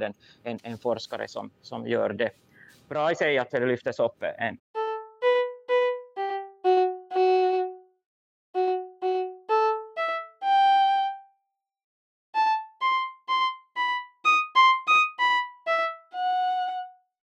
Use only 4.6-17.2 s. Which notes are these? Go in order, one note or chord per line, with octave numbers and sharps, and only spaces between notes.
A4
B4
B4
G4
F#4
F#4
F#4
F#4
A4
E5
G5
A5
C6
C6
B5
D#6
C6
D#6
B5
E5
F#5